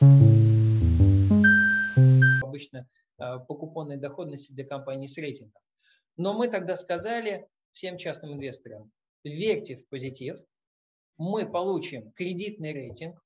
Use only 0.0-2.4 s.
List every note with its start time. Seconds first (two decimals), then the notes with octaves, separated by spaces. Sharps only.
0.01 C#3
0.20 A2
0.81 E2
0.99 G2
1.30 G#3
1.44 G6
1.97 C3
2.22 G6